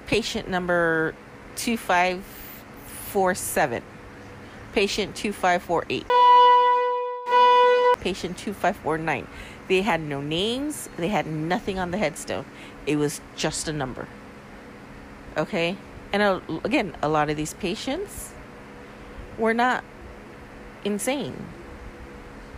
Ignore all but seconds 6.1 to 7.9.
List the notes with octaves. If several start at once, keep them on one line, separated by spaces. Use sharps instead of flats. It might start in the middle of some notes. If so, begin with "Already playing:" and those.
Already playing: B4
B4